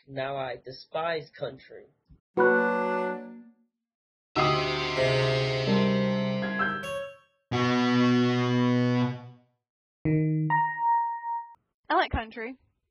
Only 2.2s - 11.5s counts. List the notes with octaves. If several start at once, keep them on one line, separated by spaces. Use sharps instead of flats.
F#3 A#3 D4 F#4 B4 B5 F#6
D2 G4 C5 D#5 E5 F#5 D#6 E6
G#2 C3
G3 D4 A#4
G#6
E6 G6
C#5
B2 F#4
D#3
A#5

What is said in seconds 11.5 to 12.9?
I like country,